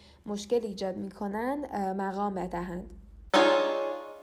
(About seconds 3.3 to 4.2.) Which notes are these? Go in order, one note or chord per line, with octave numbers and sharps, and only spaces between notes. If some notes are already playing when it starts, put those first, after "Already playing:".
D4 D#4 F4 G#4 C#5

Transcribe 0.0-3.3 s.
مشکل ایجاد می کنند مقام بدهند.